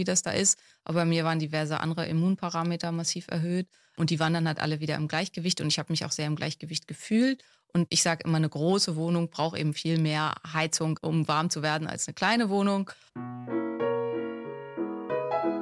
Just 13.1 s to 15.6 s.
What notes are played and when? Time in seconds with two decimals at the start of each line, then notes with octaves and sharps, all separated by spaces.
13.16 B2
13.47 A#3 C#4 E4
13.80 B2 A#4 C#5
14.12 A#3 C#4 E4
14.44 C#3
14.77 G#3 B3 E4 B4
15.10 C#3 B4 D#5
15.31 E5 G#5
15.43 G#3 B3 E4 B4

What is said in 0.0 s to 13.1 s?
das da ist. Aber bei mir waren diverse andere Immunparameter massiv erhöht. Und die waren dann halt alle wieder im Gleichgewicht. Und ich habe mich auch sehr im Gleichgewicht gefühlt. Und ich sage immer, eine große Wohnung braucht eben viel mehr Heizung, um warm zu werden, als eine kleine Wohnung.